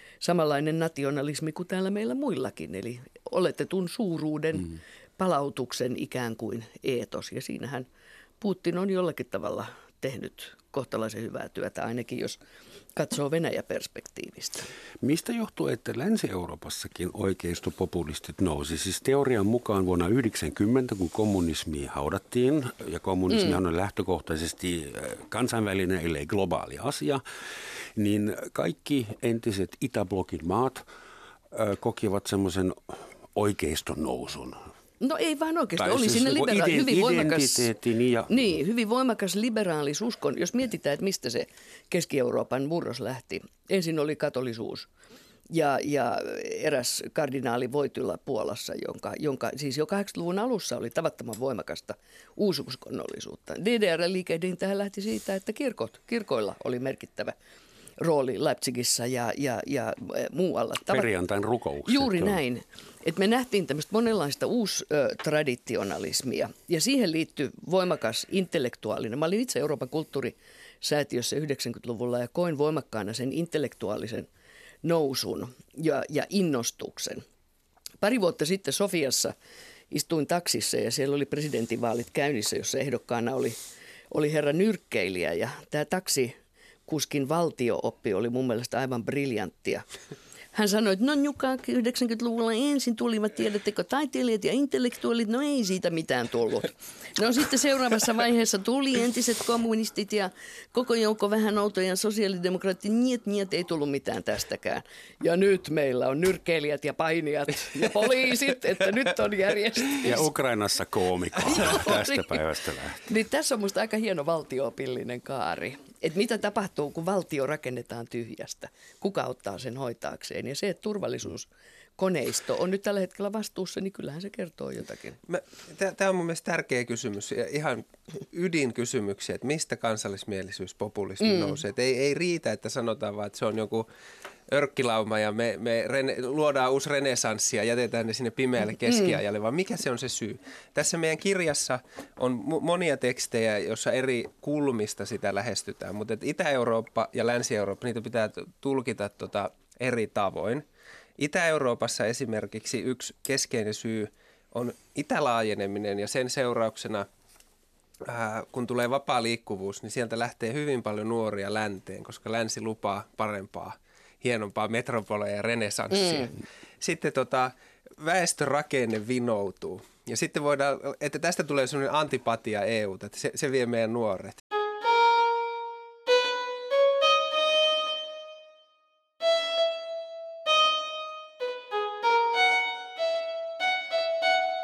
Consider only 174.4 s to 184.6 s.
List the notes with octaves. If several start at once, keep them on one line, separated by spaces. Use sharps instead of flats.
G#4
A#4
B4
C#5
D#5
D#5
E5
D#5
B4
G#4
A#4
F#5
E5
F#5
E5
F#5